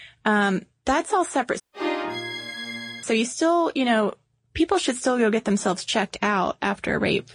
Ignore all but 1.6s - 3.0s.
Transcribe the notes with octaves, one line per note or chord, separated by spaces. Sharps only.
D4 D#4 F4 G4 G#4 D#5
A#2 G#6 C7